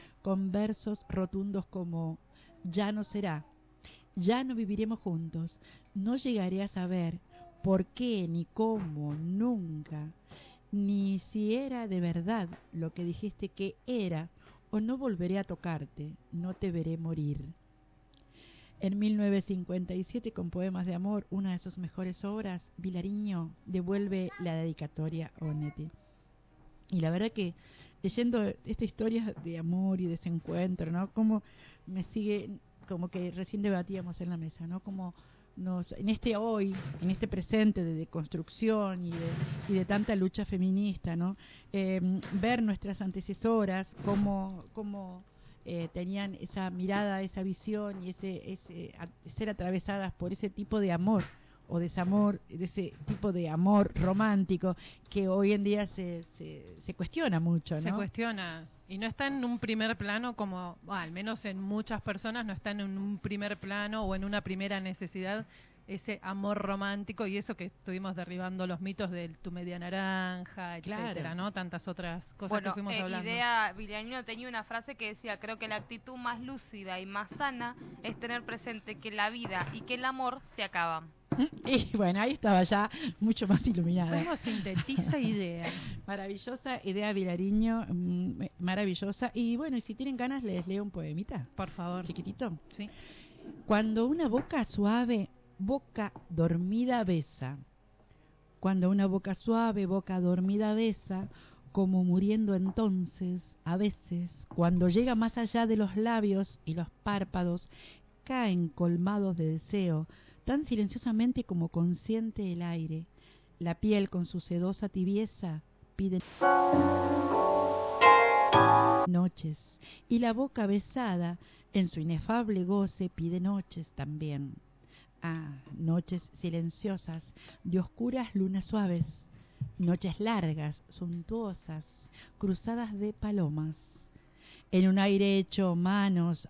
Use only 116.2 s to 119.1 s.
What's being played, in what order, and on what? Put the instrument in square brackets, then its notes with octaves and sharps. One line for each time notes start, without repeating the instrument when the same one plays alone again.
[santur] F3 C#4 F#5
[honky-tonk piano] F#2 D4
[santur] G3 A3
[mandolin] A#4 C5 [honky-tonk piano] F5 G#5
[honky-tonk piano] A1 A5 B5 [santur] B3 C#4 G4 [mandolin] G#5